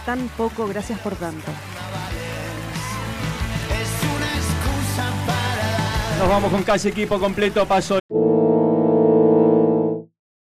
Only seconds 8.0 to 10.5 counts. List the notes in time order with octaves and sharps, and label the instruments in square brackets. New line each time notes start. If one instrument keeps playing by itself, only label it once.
[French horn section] A2 E3 A#3 D#4 A4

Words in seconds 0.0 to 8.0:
tan poco, gracias por tanto. Nos vamos con casi equipo completo. Pasó